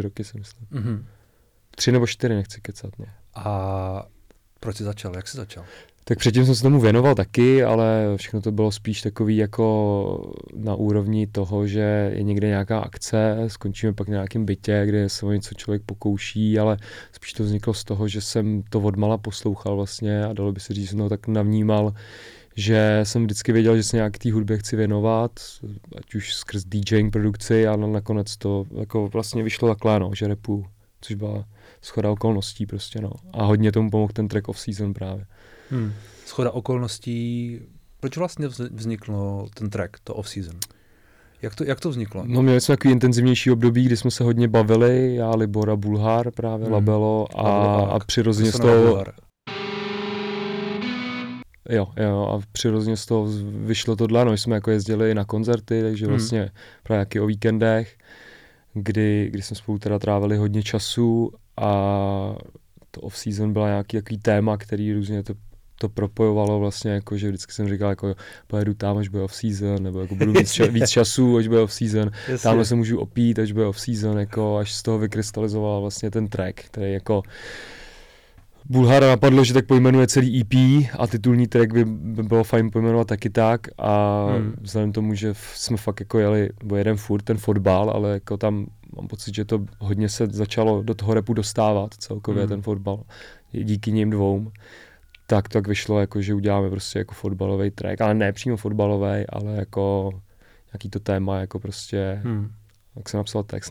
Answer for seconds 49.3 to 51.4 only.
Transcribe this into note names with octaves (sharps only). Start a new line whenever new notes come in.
G#3 G4
B1 B3